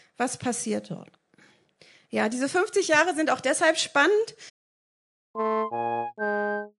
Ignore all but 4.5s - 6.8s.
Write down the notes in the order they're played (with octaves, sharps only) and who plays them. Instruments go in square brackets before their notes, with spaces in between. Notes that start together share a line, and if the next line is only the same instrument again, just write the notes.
[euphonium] A3 [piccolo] C6
[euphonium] A#2 [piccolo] G#5
[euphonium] G#3 [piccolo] G6